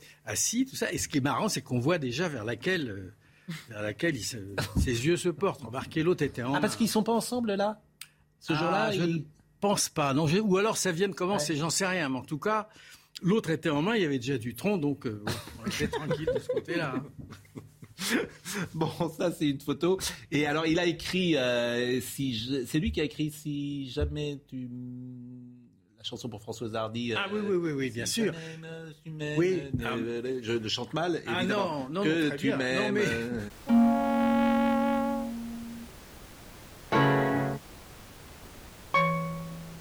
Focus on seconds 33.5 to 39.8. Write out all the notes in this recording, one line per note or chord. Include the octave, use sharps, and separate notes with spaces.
A#3 C#4
C#3 F#3 A3 C#4 E4 A#4 B4 F#5
E3 C#5 C#6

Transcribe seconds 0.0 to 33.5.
assis, tout ça. Et ce qui est marrant, c'est qu'on voit déjà vers laquelle euh, vers laquelle ses yeux se portent. Remarquez, l'autre était en. Ah, parce qu'ils sont pas ensemble là? Ce jour-là ah, Je ne pense pas. Non, ou alors ça vient de commencer, j'en sais rien. Mais en tout cas, l'autre était en main, il y avait déjà du tronc, donc euh, on était tranquille de ce côté-là. Hein. Bon, ça c'est une photo. Et alors, il a écrit, euh, si c'est lui qui a écrit Si jamais tu la chanson pour Françoise Hardy. Ah oui, oui, oui, oui bien sûr. oui. je, chante mal, ah non, non, que tu m'aimes.